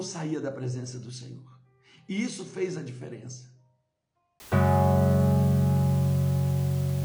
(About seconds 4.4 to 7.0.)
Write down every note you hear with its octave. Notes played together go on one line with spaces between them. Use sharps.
F#2 C#3 G#3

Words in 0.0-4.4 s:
saía da presença do Senhor. E isso fez a diferença.